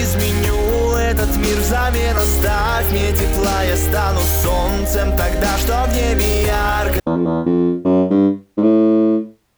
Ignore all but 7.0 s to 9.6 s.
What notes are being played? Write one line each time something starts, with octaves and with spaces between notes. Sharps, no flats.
E2
F2
E2
F2
F#2
G2
G#2
A2